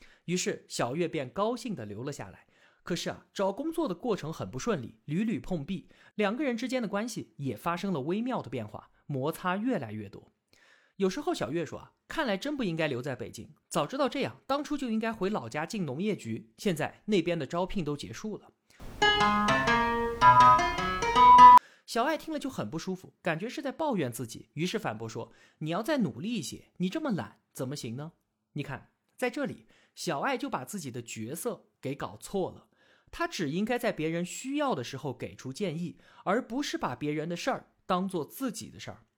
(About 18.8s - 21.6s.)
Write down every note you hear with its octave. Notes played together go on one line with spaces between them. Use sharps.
G#4
G#3
C3
A#3
B2
B2
F4
F#3
A#4
B3
B3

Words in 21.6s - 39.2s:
小爱听了就很不舒服，感觉是在抱怨自己，于是反驳说：“你要再努力一些，你这么懒怎么行呢？”你看，在这里，小爱就把自己的角色给搞错了。他只应该在别人需要的时候给出建议，而不是把别人的事儿当做自己的事儿。